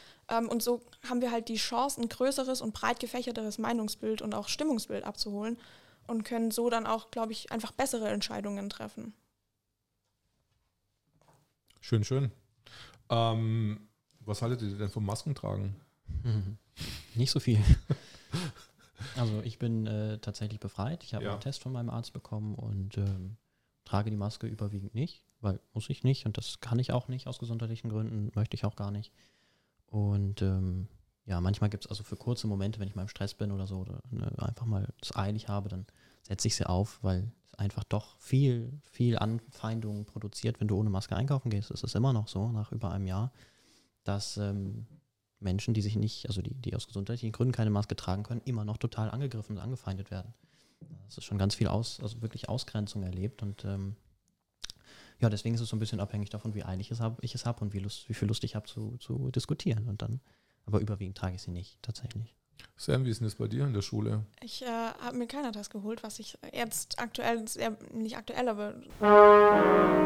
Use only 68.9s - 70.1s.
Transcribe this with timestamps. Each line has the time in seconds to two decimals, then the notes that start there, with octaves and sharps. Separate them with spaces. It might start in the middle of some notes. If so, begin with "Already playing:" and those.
69.02 G#3
69.52 E2 F#3 G#3 D#4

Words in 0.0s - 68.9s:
Ähm, und so haben wir halt die Chance, ein größeres und breit gefächerteres Meinungsbild und auch Stimmungsbild abzuholen und können so dann auch, glaube ich, einfach bessere Entscheidungen treffen. Schön, schön. Ähm, was haltet ihr denn vom Maskentragen? Mhm. Nicht so viel. Also ich bin äh, tatsächlich befreit. Ich habe ja. einen Test von meinem Arzt bekommen und ähm, trage die Maske überwiegend nicht, weil muss ich nicht und das kann ich auch nicht aus gesundheitlichen Gründen, möchte ich auch gar nicht. Und ähm, ja, manchmal gibt es also für kurze Momente, wenn ich mal im Stress bin oder so, oder ne, einfach mal es eilig habe, dann setze ich sie auf, weil es einfach doch viel, viel Anfeindungen produziert, wenn du ohne Maske einkaufen gehst. Es ist immer noch so, nach über einem Jahr, dass ähm, Menschen, die sich nicht, also die, die aus gesundheitlichen Gründen keine Maske tragen können, immer noch total angegriffen und angefeindet werden. Das ist schon ganz viel aus, also wirklich Ausgrenzung erlebt und ähm, ja, deswegen ist es so ein bisschen abhängig davon, wie eilig ich es habe und wie, Lust, wie viel Lust ich habe zu, zu diskutieren. Und dann, aber überwiegend trage ich sie nicht, tatsächlich. Sam, wie ist denn das bei dir in der Schule? Ich äh, habe mir keiner das geholt, was ich jetzt aktuell, sehr, nicht aktuell, aber